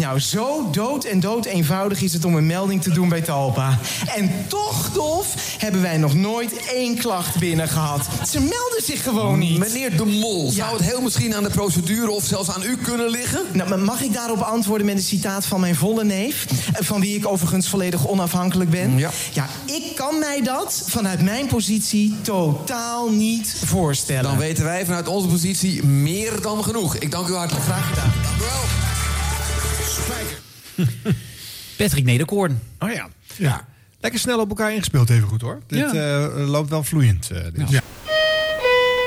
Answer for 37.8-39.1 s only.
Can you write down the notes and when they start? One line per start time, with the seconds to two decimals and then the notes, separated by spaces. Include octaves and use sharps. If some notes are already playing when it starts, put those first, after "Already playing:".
38.07 D#5
38.60 B4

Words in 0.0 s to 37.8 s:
Nou, zo dood en dood eenvoudig is het om een melding te doen bij Talpa. En toch, Dolf, hebben wij nog nooit één klacht binnen gehad. Ze melden zich gewoon niet. Meneer de Mol, zou het heel misschien aan de procedure of zelfs aan u kunnen liggen? Nou, maar mag ik daarop antwoorden met een citaat van mijn volle neef? Eh, Van wie ik overigens volledig onafhankelijk ben. Ja. ja, ik kan mij dat vanuit mijn positie totaal niet voorstellen. Dan weten wij vanuit onze positie meer dan genoeg. Ik dank u hartelijk. Graag gedaan. Dank u wel. Patrick Nederkoorn. Oh ja. Ja. Lekker snel op elkaar ingespeeld even goed hoor. Dit Ja. eh, loopt wel vloeiend, eh deze Ja.